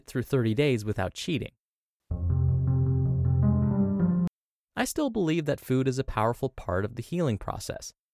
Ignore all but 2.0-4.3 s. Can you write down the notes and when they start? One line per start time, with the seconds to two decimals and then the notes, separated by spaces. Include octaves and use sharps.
2.11 F2
2.30 C3
2.48 F2
2.67 C3
2.86 C3
3.05 F2
3.25 C3
3.43 G2 G#3
3.62 G2
3.71 G3
3.81 G2
3.99 G2 F3